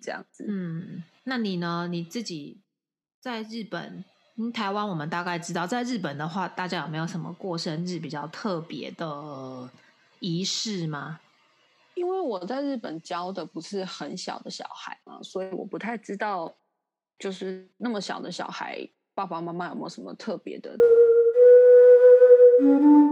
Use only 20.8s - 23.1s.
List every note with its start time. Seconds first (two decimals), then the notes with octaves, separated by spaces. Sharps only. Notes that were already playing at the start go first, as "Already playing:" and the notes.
Already playing: A#4
21.35 B4
22.59 C#4
22.80 D4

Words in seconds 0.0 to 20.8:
这样子，嗯，那你呢？你自己在日本、嗯，台湾，我们大概知道，在日本的话，大家有没有什么过生日比较特别的仪式吗？因为我在日本教的不是很小的小孩嘛，所以我不太知道，就是那么小的小孩爸爸妈妈有没有什么特别的。